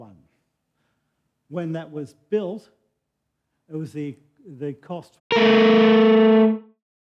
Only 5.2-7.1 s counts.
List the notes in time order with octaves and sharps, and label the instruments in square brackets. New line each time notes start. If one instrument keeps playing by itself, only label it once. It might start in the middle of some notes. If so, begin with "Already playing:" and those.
[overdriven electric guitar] A3 A#4